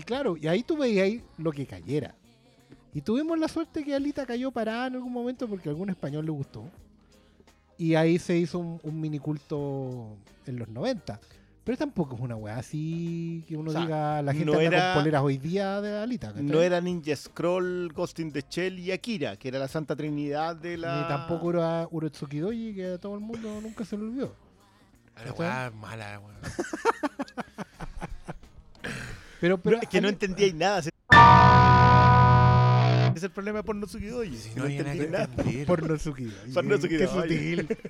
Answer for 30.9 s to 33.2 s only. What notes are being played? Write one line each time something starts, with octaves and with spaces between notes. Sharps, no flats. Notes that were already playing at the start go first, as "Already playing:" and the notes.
F1 B1 B3 A#5 D6 A6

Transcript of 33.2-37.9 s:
es el problema por no Sukidoji. Si no no había nada que nada. entender. Pornosuki Qué Doji. sutil.